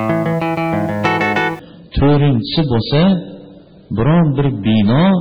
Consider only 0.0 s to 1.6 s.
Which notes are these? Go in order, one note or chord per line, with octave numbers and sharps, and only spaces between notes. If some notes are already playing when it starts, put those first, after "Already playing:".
Already playing: A2
E3
E3
E3
E3
G#2
G#2
E3 F#4 A4
G#2 F#4 A4
E3 F#4 A4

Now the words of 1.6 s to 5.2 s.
to'rtinchisi bo'lsa biron bir bino